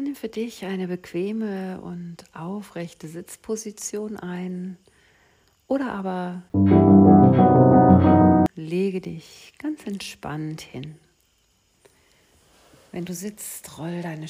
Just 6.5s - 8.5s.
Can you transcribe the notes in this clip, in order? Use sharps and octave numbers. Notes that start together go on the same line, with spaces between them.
G2
E3 G3 B3 E4
G2
E3 G3 B3 E4
C3
F#3 B3 D#4
C3
F#3 B3 D#4
F#2
E3 B3 D#4
F#2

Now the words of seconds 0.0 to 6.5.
nimm für dich eine bequeme und aufrechte Sitzposition ein oder aber